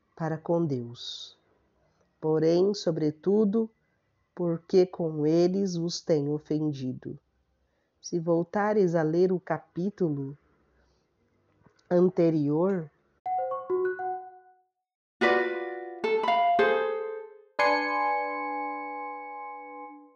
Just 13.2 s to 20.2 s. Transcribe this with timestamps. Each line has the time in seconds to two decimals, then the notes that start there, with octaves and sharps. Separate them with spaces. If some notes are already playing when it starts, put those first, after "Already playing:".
13.26 F#5
13.38 C5
13.51 C#6
13.70 F#4
13.85 F#6
13.99 F#5
15.21 F4 F#4 B4 D5
16.04 A4
16.23 F5 B5
16.59 G#4 A4 C5
17.59 D4 B4 G#5 C6 C#7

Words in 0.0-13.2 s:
para com Deus. Porém, sobretudo, porque com eles vos tenho ofendido. Se voltares a ler o capítulo anterior,